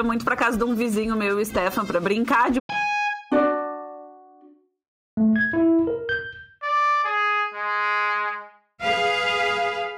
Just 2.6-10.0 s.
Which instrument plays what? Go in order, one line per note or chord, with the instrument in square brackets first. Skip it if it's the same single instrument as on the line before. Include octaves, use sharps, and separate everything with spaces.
[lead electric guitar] G#5
[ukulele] D4 F#4 D5
[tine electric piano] A3
G#6
E4
A#4
G6
[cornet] D5
G#4
G#3
[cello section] G#4 B4 F5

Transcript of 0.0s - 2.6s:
muito pra casa de um vizinho meu, o Stefan, pra brincar de